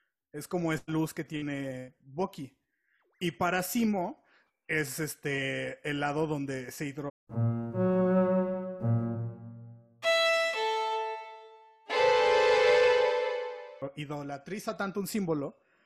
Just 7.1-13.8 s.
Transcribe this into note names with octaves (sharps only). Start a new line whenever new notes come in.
A#2
F#3
A#2
E5
A4
G#4 A4 B4 C5 D5